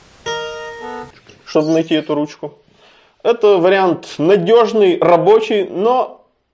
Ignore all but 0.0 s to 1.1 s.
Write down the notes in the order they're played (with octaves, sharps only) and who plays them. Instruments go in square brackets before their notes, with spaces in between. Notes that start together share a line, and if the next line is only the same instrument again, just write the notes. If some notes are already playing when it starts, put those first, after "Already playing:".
[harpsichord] A#4 [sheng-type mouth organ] D#5 A#5
[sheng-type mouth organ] B3 A4